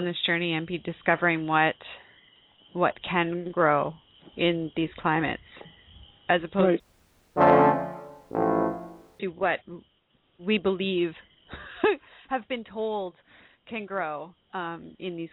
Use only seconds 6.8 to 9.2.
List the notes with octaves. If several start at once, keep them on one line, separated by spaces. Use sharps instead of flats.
F2 D3 F3 A3 C#4
A1 A2 F3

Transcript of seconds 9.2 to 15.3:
to what we believe have been told can grow um, in these